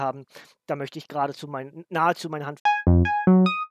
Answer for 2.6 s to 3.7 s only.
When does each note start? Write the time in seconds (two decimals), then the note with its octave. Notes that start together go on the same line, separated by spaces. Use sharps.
2.65 G#5
2.87 F2
3.05 G#5
3.27 F#3
3.46 D#6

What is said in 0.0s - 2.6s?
haben. Da möchte ich geradezu mein, nahezu meine Hand